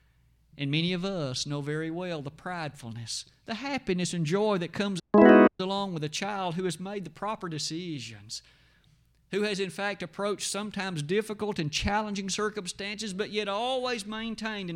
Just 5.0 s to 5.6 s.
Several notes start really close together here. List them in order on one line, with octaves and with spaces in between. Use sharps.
G#3 E4 B3 F#4 D#4